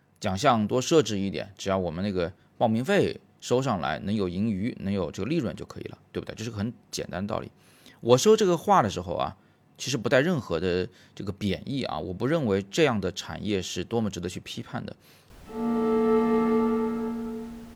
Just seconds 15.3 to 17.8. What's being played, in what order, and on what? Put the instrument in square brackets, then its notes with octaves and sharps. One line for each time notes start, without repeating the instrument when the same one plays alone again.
[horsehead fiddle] A#3 A4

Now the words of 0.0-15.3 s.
奖项多设置一点，只要我们那个报名费收上来能有盈余，能有这个利润就可以了，对不对？这是个很简单的道理。我说这个话的时候啊，其实不带任何的这个贬义啊，我不认为这样的产业是多么值得去批判的。